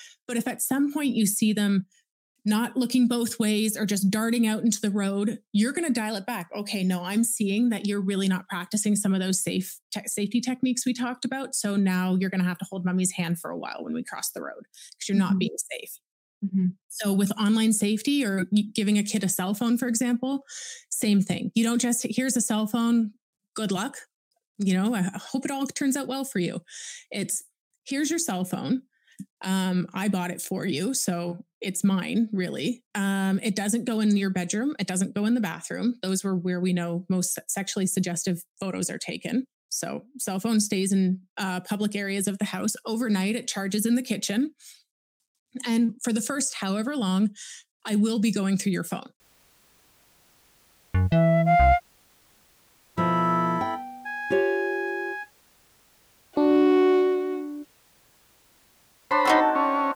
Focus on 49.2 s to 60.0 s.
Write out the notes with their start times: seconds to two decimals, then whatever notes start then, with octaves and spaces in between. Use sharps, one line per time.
50.94 F#2
51.12 E3 E5
51.45 F5
51.60 C2
52.97 B2 F3 E4 A4 B5
53.61 G5
54.05 G#5
54.30 F4 G4 C#5
56.37 D4 F#4
59.11 D4 C5 C#5 A5 B5
59.25 C4 D#4 F#4 A4
59.55 C#4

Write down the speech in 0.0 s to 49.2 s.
But if at some point you see them not looking both ways or just darting out into the road, you're going to dial it back. Okay, no, I'm seeing that you're really not practicing some of those safe te- safety techniques we talked about. So now you're going to have to hold mommy's hand for a while when we cross the road because you're not mm-hmm. being safe. Mm-hmm. So, with online safety or giving a kid a cell phone, for example, same thing. You don't just, here's a cell phone, good luck. You know, I hope it all turns out well for you. It's, here's your cell phone. Um, I bought it for you. So it's mine, really. Um, it doesn't go in your bedroom. It doesn't go in the bathroom. Those were where we know most sexually suggestive photos are taken. So cell phone stays in uh, public areas of the house. Overnight, it charges in the kitchen. And for the first however long, I will be going through your phone.